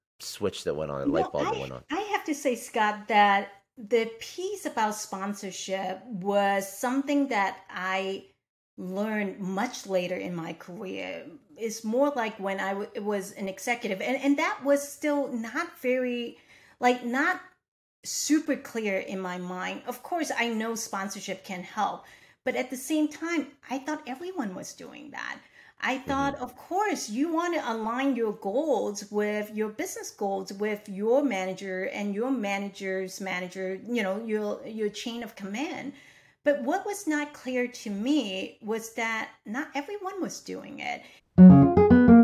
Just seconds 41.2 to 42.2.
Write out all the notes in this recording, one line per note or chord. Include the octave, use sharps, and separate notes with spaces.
F#3
C#3
F4
G#4
B3
A#3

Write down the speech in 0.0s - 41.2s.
switch that went on light bulb I, that went on? I have to say scott that the piece about sponsorship was something that i learned much later in my career. It's more like when I w- was an executive and, and that was still not very like not super clear in my mind. Of course, I know sponsorship can help, but at the same time, I thought everyone was doing that. I thought, mm-hmm. of course, you want to align your goals with your business goals with your manager and your manager's manager, you know, your your chain of command. But what was not clear to me was that not everyone was doing it.